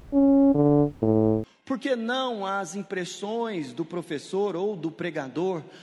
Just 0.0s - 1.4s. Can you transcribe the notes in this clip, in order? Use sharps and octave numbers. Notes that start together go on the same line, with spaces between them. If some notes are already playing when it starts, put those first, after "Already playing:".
C#4
D3
A2